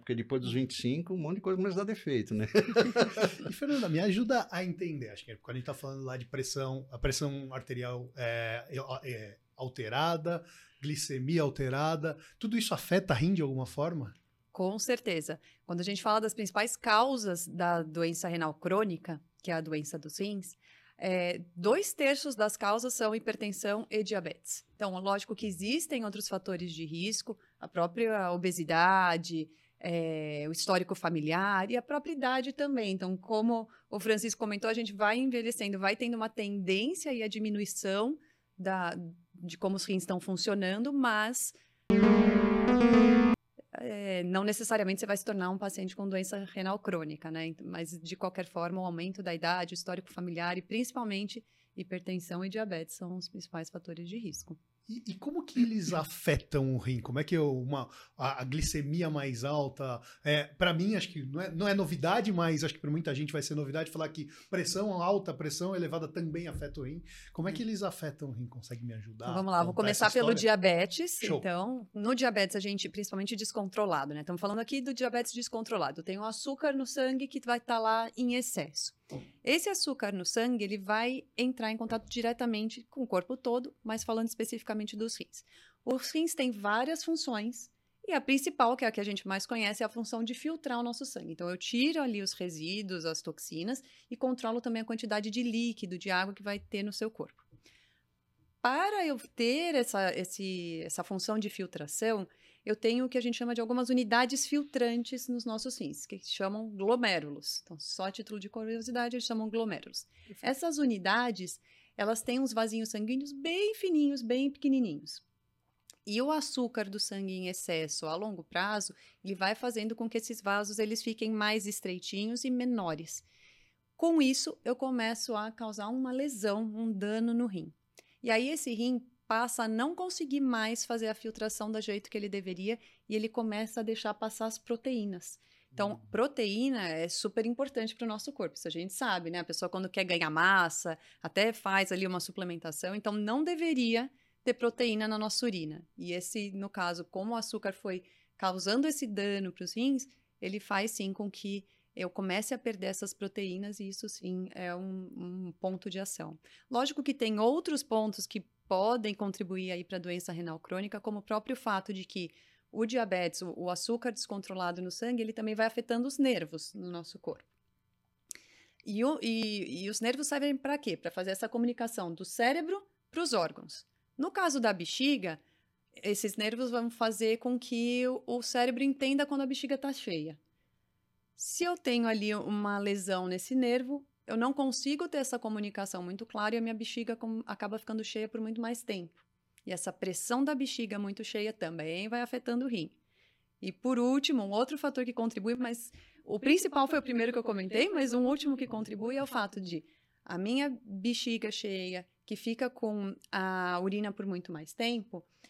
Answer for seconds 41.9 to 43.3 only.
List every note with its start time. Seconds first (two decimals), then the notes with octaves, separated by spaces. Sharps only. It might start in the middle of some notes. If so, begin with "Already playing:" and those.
Already playing: G3 A3
42.03 G#3 A#3
42.68 B3
42.81 A#3
42.93 A3 B3